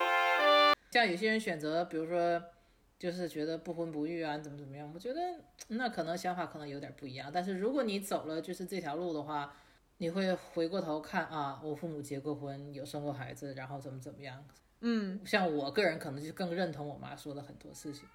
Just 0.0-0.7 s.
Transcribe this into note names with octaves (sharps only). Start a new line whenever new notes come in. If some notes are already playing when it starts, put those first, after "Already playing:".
Already playing: F4 A4 C5 G5
D4 G4 D5